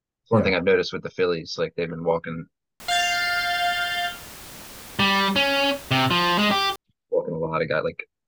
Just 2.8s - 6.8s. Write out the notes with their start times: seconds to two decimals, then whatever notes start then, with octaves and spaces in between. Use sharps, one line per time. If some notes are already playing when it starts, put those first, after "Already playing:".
2.88 F5 F6 G6 A6
4.99 G3
5.36 C#4
5.91 C3
6.11 F3
6.39 G#3
6.51 G4